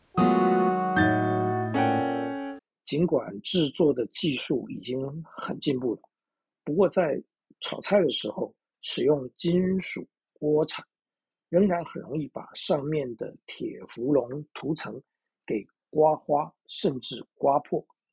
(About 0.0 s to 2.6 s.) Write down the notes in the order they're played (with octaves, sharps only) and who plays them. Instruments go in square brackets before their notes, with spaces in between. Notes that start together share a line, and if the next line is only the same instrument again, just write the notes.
[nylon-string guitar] D#3 F#3 G#3 [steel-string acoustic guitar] A3 B3 F4 [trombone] F#4 [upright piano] D#6
[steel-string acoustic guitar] A2 D#4 [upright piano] G6 A6
[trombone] A#2 [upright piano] C#4 F#5 G5 [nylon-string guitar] A4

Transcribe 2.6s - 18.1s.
尽管制作的技术已经很进步了，不过在炒菜的时候使用金属锅铲，仍然很容易把上面的铁氟龙涂层给刮花，甚至刮破。